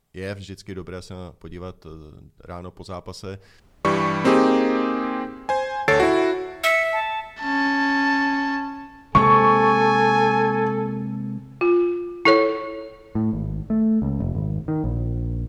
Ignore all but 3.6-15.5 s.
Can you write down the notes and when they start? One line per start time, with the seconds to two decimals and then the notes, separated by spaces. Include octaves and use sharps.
3.85 G2 E3 G3 C#6
4.24 A#3 C4 D#4 G4 G#4
5.49 C5 G#5
5.88 D2 A4 C#5 A6 C7 D7
6.00 E4 F#4
6.64 E5 C#7
6.93 A5
7.41 C#4 A5
9.15 C3 G#3 A#3 A4 G#5 C#6
11.61 F4
12.25 E4 A4 C#5
13.15 A2
13.33 G#1
13.70 A3
14.02 C#2
14.20 F1
14.35 G#1
14.68 D#3
14.84 A#1